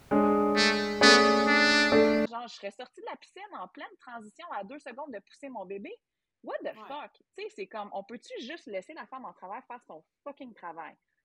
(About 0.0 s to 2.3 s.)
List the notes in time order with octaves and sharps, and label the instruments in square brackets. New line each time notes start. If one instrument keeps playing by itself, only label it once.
[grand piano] G#3 D4 G#4 C#5
[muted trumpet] A3
[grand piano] A3 C#4 G#4 D5 [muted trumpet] B3
[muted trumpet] D4
[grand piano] A3 D4 A4 D5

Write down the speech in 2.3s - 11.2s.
Genre, je serais sortie de la piscine en pleine transition à deux secondes de pousser mon bébé? What the fuck? Tu sais, c'est comme, on peut-tu juste laisser la femme en travail faire son fucking travail?